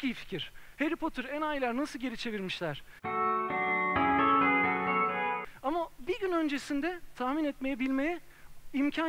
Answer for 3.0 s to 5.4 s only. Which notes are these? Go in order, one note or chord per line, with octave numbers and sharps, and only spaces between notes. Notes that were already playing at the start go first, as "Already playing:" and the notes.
A3 F#4 A4
F#3 D4 F#4
C#4 E4 G#4
A4 C#5
F#3 G#4 B4
F#4 A4
B3 A4 C#5
G#4 B4